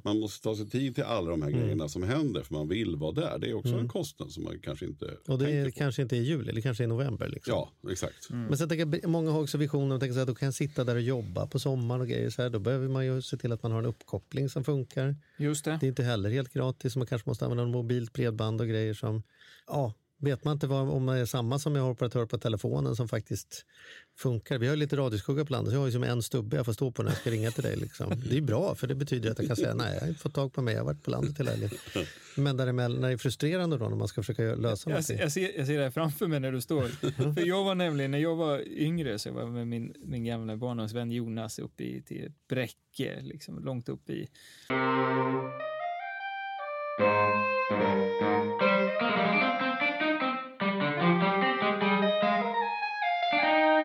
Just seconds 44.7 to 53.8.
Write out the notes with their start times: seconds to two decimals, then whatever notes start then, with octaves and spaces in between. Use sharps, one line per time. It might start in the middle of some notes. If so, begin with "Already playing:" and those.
Already playing: C3 A#4
45.39 D5
45.60 D#5
45.80 F5
46.00 G5
46.20 G5
46.59 D5
46.99 G#2 C5
47.71 G#2
47.80 G2 A#4
48.21 G#2
48.61 G3 C5
48.87 D#5
49.01 A#3
49.09 G#3
49.14 G3 F5
49.25 G#3
49.34 D4
49.41 C4 F5
49.61 C4
49.81 D4
50.01 D#4
50.22 C4
50.61 G3
50.81 D3
50.97 F4
51.01 F3 G4
51.22 G3
51.42 C4
51.62 G#3
51.81 G3 G#4
52.02 D#5
52.22 G#3 F5
52.42 A#4
52.54 A#5
52.62 G#5
52.82 G#5
53.03 F5
53.22 F5
53.33 D4
53.39 G#5
53.42 D#4 G5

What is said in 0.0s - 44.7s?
Man måste ta sig tid till alla de här grejerna som händer för man vill vara där. Det är också en kostnad som man kanske inte Och det är, på. kanske inte i juli, det kanske är i november. Liksom. Ja, exakt. Men sen tänker jag, många har också visioner och tänker så här, då kan jag sitta där och jobba på sommaren och grejer. Så här, då behöver man ju se till att man har en uppkoppling som funkar. Just det. Det är inte heller helt gratis. Man kanske måste använda mobilt bredband och grejer som... Ja, vet man inte vad, om det är samma som jag har operatör på telefonen som faktiskt funkar. Vi har lite radioskugga på landet, så jag har ju som en stubbe jag får stå på när jag ska ringa till dig. Liksom. Det är bra, för det betyder att jag kan säga nej, jag har inte fått tag på mig, jag har varit på landet hela helgen. Men däremellan, när det är frustrerande då när man ska försöka lösa Jag, någonting. jag, ser, jag ser det här framför mig när du står. För jag var nämligen, när jag var yngre, så jag var med min, min gamla barndomsvän Jonas uppe i till Bräcke, liksom, långt upp i